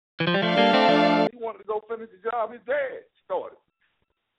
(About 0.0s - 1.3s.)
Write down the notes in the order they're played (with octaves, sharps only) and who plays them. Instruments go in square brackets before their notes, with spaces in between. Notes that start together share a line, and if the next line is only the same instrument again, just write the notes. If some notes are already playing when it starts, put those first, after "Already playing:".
[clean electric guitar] E3
F3
G3
[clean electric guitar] F3 A3 [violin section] D4 A4 D5 F5
[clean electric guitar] G3 A#3
A3 C4
F3 A3